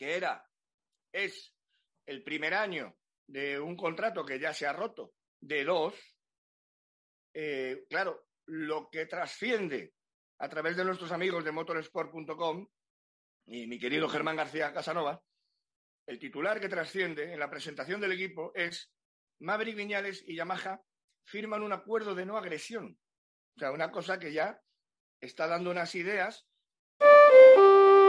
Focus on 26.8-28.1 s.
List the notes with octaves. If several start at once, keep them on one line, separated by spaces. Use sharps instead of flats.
D5
C5
G4